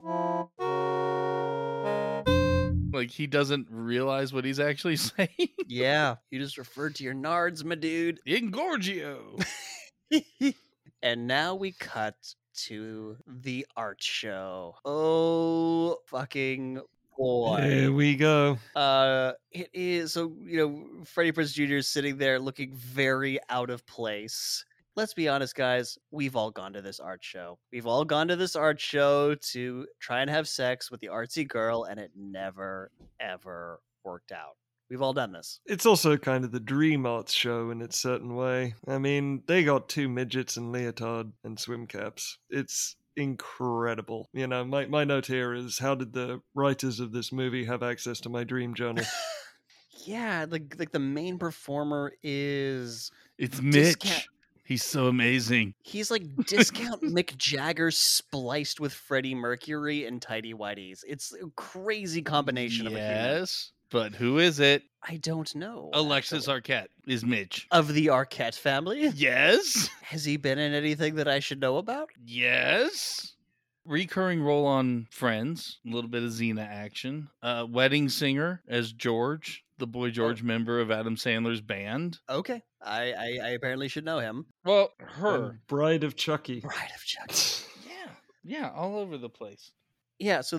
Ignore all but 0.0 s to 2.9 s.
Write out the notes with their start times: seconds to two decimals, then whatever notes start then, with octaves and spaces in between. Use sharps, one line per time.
0.01 F3 E4
0.60 C#3 F#4 A#4
1.85 G#3
2.26 E1 F2 D4 C5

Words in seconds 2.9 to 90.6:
like he doesn't realize what he's actually saying. Yeah, you just referred to your nards, my dude. Ingorgio. and now we cut to the art show. Oh, fucking boy. Here we go. Uh, it is so you know Freddie Prinze Jr. is sitting there looking very out of place. Let's be honest, guys. We've all gone to this art show. We've all gone to this art show to try and have sex with the artsy girl, and it never, ever worked out. We've all done this. It's also kind of the dream arts show in its certain way. I mean, they got two midgets in leotard and swim caps. It's incredible. You know, my, my note here is how did the writers of this movie have access to my dream journal? Yeah, like like the main performer is It's Mitch. Discount- He's so amazing. He's like discount Mick Jagger spliced with Freddie Mercury and Tidy Whities. It's a crazy combination of a human. Yes, but who is it? I don't know. Alexis actually. Arquette is Mitch. of the Arquette family. Yes. Has he been in anything that I should know about? Yes. Recurring role on Friends, a little bit of Xena action. Uh, wedding singer as George, the Boy George member of Adam Sandler's band. Okay, I I, I apparently should know him. Well, And Bride of Chucky. Bride of Chucky. Yeah. Yeah, all over the place. Yeah, so